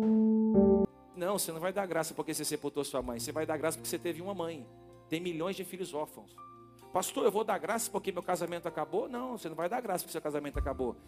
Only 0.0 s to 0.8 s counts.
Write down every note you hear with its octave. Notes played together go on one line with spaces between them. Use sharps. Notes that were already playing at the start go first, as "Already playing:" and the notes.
Already playing: A3
G3